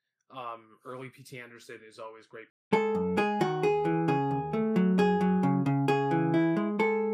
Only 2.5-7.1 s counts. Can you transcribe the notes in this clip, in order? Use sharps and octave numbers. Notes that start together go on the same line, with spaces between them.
G#3 A4
F#2
G#3 G#4
D#3 F#4
D#2 G#4
E3
C#3 G#4
D#2
A3
F#3
F#2 G#4
F#3
C#3
C#3
C#3 G#4
E3
E4
G#3
G#3 A4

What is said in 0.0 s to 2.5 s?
Um, early P.T. Anderson is always great.